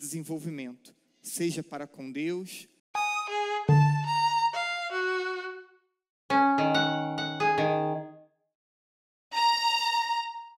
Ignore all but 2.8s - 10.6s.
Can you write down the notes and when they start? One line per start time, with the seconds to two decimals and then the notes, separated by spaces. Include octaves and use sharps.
2.95 G#5 D#6
3.30 G#4
3.69 D3 A5
4.06 A#5
4.53 F5
4.92 F#4
6.30 C#4
6.58 D#3
6.74 F#5
7.18 F#5
7.40 G#4
7.58 D#3
9.34 A#5